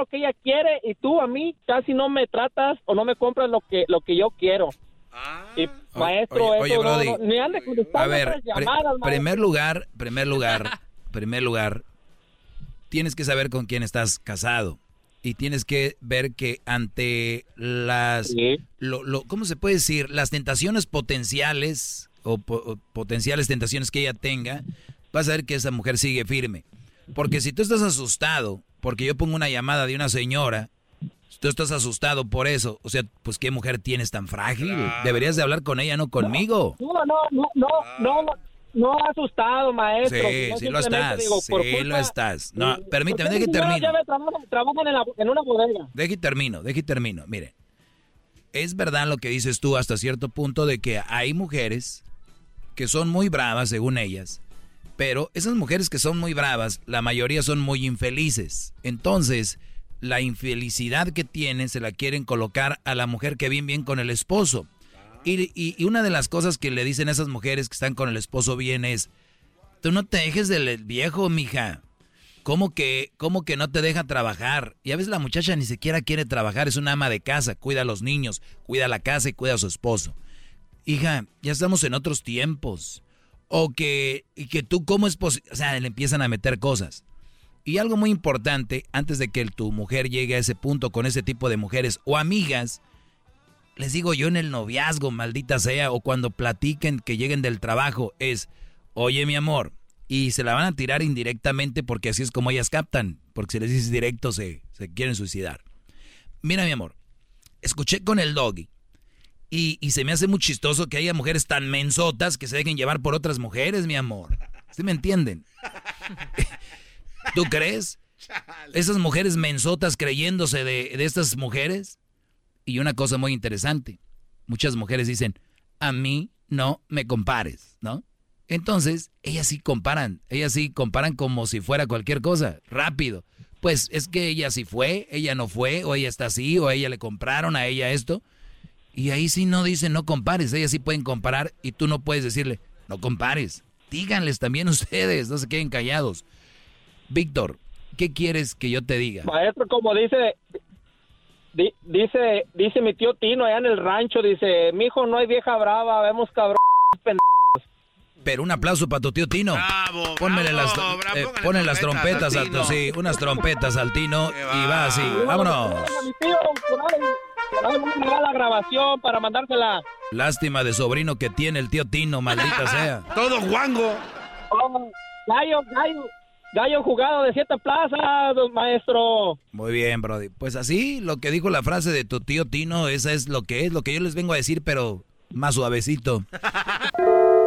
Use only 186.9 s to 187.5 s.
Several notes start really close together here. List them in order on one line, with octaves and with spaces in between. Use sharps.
F5 F#4 E5 A4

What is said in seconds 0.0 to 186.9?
que ella quiere y tú a mí casi no me tratas o no me compras lo que, lo que yo quiero. y maestro, oye, oye, eso no- Brody. no- ni ande contestando A ver, llamadas, maestro. primer lugar, primer lugar, primer lugar, tienes que saber con quién estás casado y tienes que ver que ante las, lo, lo- ¿cómo se puede decir? Las tentaciones potenciales o, po- o potenciales tentaciones que ella tenga, vas a ver que esa mujer sigue firme. Porque si tú estás asustado, porque yo pongo una llamada de una señora, si tú estás asustado por eso, o sea, pues qué mujer tienes tan frágil. Deberías de hablar con ella, no conmigo. No, no, no, no, no, no ha asustado, maestro. Sí, No, sí lo estás, digo, sí culpa- lo estás. No, Eh, permíteme, deje y termino. trabajan, trabajan en, la- en una bodega. Deje y termino, deje y termino. Mire, es verdad lo que dices tú hasta cierto punto de que hay mujeres que son muy bravas, según ellas, pero esas mujeres que son muy bravas, la mayoría son muy infelices. Entonces, la infelicidad que tienen se la quieren colocar a la mujer que bien bien con el esposo. Y, y- y una de las cosas que le dicen a esas mujeres que están con el esposo bien es, tú no te dejes del viejo, mija. ¿Cómo que, ¿Cómo que no te deja trabajar? Y a veces la muchacha ni siquiera quiere trabajar, es una ama de casa, cuida a los niños, cuida la casa y cuida a su esposo. Hija, ya estamos en otros tiempos. O que, y que tú, ¿cómo es posible? O sea, le empiezan a meter cosas. Y algo muy importante, antes de que tu mujer llegue a ese punto con ese tipo de mujeres o amigas, les digo yo en el noviazgo, maldita sea, o cuando platiquen que lleguen del trabajo, es, oye mi amor, y se la van a tirar indirectamente porque así es como ellas captan, porque si les dices directo se, se quieren suicidar. Mira mi amor, escuché con el doggy y, y se me hace muy chistoso que haya mujeres tan mensotas que se dejen llevar por otras mujeres, mi amor. ¿Sí me entienden? ¿Tú crees? Esas mujeres mensotas creyéndose de, de estas mujeres. Y una cosa muy interesante, muchas mujeres dicen, a mí no me compares, ¿no? Entonces, ellas sí comparan, ellas sí comparan como si fuera cualquier cosa, rápido. Pues es que ella sí fue, ella no fue, o ella está así, o ella le compraron a ella esto. Y ahí sí no dicen no compares, ellas sí pueden comparar y tú no puedes decirle, no compares. Díganles también ustedes, no se queden callados. Víctor, ¿qué quieres que yo te diga? Maestro, como dice, di- dice, dice mi tío Tino allá en el rancho, dice, mijo, no hay vieja brava, vemos cabrón. Pero un aplauso para tu tío Tino. Bravo, Pónmele las, bravo, eh, ponle las trompetas trompetas al al Tino. sí, unas trompetas al Tino y va así. Vámonos. Mi tío, por ahí, por ahí me da la grabación para mandársela. Lástima de sobrino que tiene el tío Tino, maldita sea. Todo guango. Oh, gallo, gallo, gallo jugado de siete plazas, maestro. Muy bien, Brody. Pues así, lo que dijo la frase de tu tío Tino, esa es lo que es, lo que yo les vengo a decir, pero más suavecito.